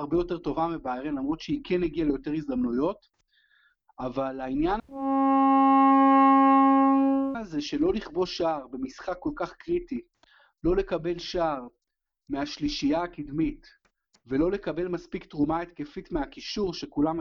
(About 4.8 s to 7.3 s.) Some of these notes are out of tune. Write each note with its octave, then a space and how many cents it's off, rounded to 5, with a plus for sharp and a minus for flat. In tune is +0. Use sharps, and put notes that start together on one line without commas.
C#4 -40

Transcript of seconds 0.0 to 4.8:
הרבה יותר טובה מביירן, למרות שהיא כן הגיעה ליותר הזדמנויות. אבל העניין